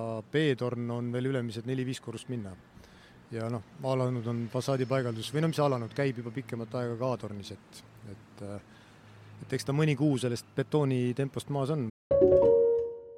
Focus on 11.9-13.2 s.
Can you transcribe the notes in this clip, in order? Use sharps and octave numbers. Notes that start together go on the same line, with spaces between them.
C#5
F#4
C#5
A#4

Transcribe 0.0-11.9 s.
B-torn on veel ülemised neli-viis korrust minna. ja noh, alanud on fassaadipaigaldus või no mis alanud, käib juba pikemat aega ka A-tornis, et, et et eks ta mõni kuu sellest betoonitempost maas on,